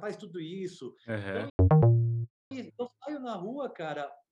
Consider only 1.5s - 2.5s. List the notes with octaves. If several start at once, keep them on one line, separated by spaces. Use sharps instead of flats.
F#2
D#3
A#2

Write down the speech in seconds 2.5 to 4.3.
Então, eu saio na rua, cara,